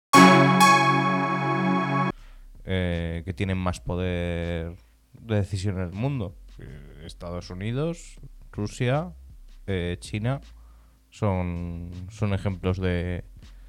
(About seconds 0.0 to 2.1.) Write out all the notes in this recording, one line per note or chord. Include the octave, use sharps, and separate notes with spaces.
C#3 F#3 E4 G#5 C#6
G#5 C#6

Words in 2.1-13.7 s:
eh, que tienen más poder de decisión en el mundo. Eh, Estados Unidos, Rusia, eh, China son, son ejemplos de,